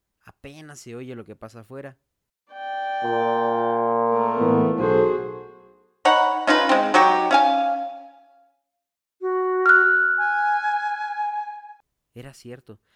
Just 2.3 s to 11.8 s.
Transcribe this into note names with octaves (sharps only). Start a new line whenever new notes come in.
D5 G5
A#2
A3 A#4
A2 E3 B3
B1 F#4 G#4 A4 C5
D#4 C#5 F#5 B5
C#4 D#4 F4 B4
G#3 C4
F#3 D#4 F#4 G4
C#4 F5 G#5
F#4
F6 F#6
G#5